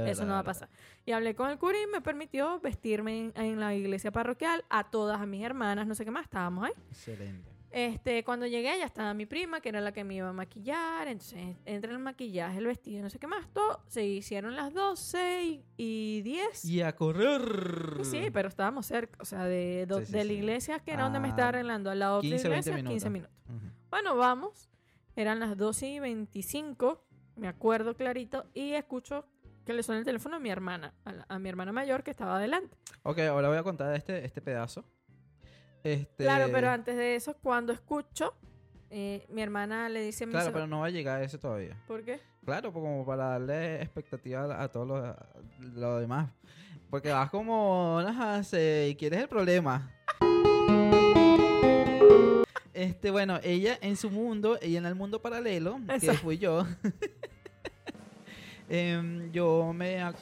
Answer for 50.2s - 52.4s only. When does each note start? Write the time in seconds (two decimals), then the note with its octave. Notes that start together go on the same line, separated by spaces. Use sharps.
50.21 F4 G#4
50.45 G#4
50.68 G#3
50.92 G#4
51.15 E4
51.39 G#4
51.63 C4
51.86 C4
52.01 G#4
52.10 A#3 G4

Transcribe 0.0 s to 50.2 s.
Es Eso no va a pasar. Y hablé con el cura y me permitió vestirme en, en la iglesia parroquial a todas a mis hermanas, no sé qué más, estábamos ahí. Excelente. Este, cuando llegué ya estaba mi prima, que era la que me iba a maquillar, entonces entre el maquillaje, el vestido, no sé qué más, todo, se hicieron las 12 y, y 10. Y a correr. Sí, pero estábamos cerca, o sea, de, do- Sí, sí, de la iglesia, que era donde me Ah, estaba arreglando, al lado de la 15, 20 iglesia, minutos. 15 minutos. Bueno, vamos. Eran las 12 y 25, me acuerdo clarito, y escucho que le suena el teléfono a mi hermana, a, la- a mi hermana mayor que estaba adelante. Ok, ahora voy a contar este, este pedazo. Este... Claro, pero antes de eso, cuando escucho, eh, mi hermana le dice a mi Claro, so- pero no va a llegar a eso todavía. ¿Por qué? Claro, pues como para darle expectativa a, los lo demás. Porque vas como, ajá, se, quieres el problema.